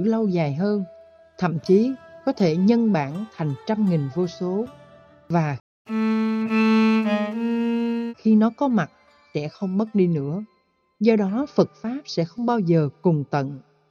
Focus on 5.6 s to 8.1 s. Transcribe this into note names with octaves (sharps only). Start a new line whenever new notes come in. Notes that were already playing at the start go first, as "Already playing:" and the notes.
A3
A3
G#3
A#3